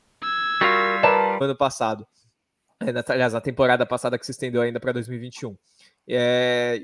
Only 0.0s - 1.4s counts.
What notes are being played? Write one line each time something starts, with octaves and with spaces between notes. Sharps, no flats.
E6 G#6
G3 F4 F#4 A#4
A#4 B4 D5 A5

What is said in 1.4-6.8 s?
ano passado. É, na, aliás, na temporada passada que se estendeu ainda para 2021. É,